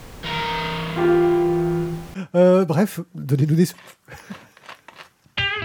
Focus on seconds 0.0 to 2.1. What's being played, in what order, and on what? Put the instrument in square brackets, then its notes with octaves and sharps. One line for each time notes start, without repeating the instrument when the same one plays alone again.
[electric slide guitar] E3 A#4 A#5
[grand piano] F4 G4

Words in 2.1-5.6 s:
Bref, donnez-nous des sous.